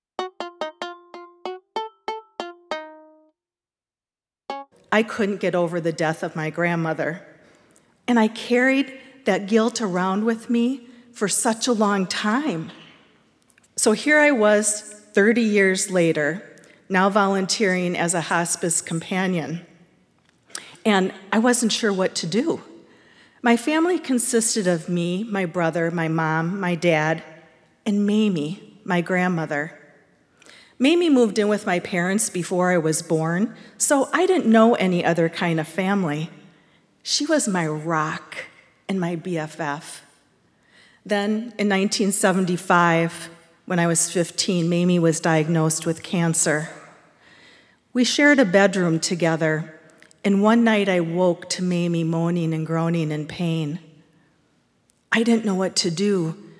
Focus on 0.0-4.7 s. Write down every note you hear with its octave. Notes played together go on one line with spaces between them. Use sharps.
F#4
F4
D#4
F4
F4
F#4
A4
A4
F4
D#4
C#4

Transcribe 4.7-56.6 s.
I couldn't get over the death of my grandmother. And I carried that guilt around with me for such a long time. So here I was, 30 years later, now volunteering as a hospice companion. And I wasn't sure what to do. My family consisted of me, my brother, my mom, my dad, and Mamie, my grandmother. Mamie moved in with my parents before I was born, so I didn't know any other kind of family. She was my rock, and my BFF. Then in 1975, when I was 15, Mamie was diagnosed with cancer. We shared a bedroom together, and one night I woke to Mamie moaning and groaning in pain. I didn't know what to do,